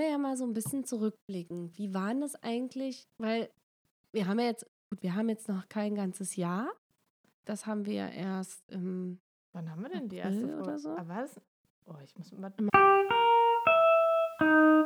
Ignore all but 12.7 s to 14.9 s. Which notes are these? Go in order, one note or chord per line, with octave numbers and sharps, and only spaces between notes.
G4
A#4
E5
D#4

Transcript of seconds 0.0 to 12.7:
wir ja mal so ein bisschen zurückblicken. Wie war denn das eigentlich? Weil wir haben ja jetzt, gut, wir haben jetzt noch kein ganzes Jahr. Das haben wir ja erst im, Wann haben wir denn die April erste Folge? oder so? Ah, was? Oh, ich muss mal im